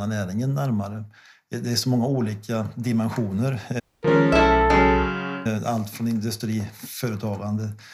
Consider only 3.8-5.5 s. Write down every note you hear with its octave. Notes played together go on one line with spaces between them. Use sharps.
D#3 F3 G#3 C#4 A#4
B1 E4 A4 E5
C#3 F#3 G#3 C#4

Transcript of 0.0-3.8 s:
näringen närmare. Det är så många olika dimensioner,